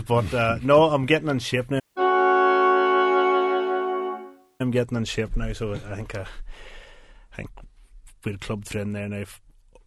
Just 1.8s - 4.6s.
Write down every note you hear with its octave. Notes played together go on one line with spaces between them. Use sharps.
A3 C#4 F#4